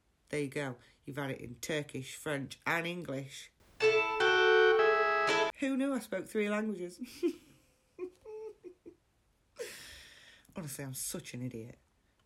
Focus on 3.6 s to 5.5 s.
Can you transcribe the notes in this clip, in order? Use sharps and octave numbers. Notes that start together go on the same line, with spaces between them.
E4 A4 A5
F#4 A4 G5
G#4 E5
G#3 E4 A4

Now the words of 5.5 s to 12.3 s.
Who knew I spoke three languages? Honestly, I'm such an idiot.